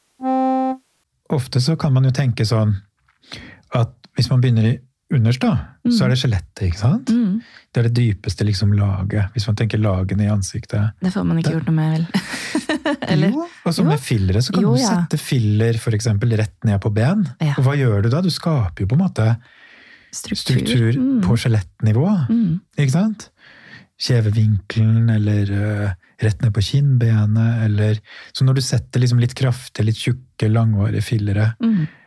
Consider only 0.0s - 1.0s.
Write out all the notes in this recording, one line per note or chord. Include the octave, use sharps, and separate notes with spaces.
C4